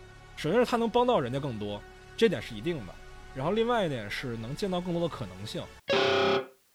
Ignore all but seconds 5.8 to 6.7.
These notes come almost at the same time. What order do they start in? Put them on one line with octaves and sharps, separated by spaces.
C#5 G4 C5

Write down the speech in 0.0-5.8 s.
首先是他能帮到人家更多，这点是一定的。然后另外一点是能见到更多的可能性。